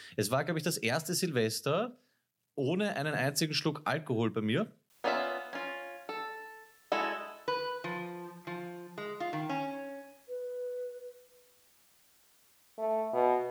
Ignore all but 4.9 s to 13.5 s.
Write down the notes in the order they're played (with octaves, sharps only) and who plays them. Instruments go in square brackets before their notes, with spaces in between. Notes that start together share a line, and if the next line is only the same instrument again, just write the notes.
[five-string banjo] B3 C#4 D4 F4 E5
C#4 F4
A4
G#3 E4 F#4 A4
[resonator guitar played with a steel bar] B4
F3
F3
G#3
F4
D#3
C#4
[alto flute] B4
[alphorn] A3
B2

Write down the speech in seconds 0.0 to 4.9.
Es war, glaube ich, das erste Silvester ohne einen einzigen Schluck Alkohol bei mir.